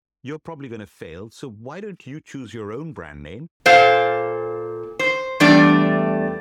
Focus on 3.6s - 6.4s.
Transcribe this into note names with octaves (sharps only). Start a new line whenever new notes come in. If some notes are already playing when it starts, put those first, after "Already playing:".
A#2 A4 C5 F5
C5
E2 G3 A3 D4 D5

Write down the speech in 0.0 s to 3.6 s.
You're probably going to fail. So why don't you choose your own brand name?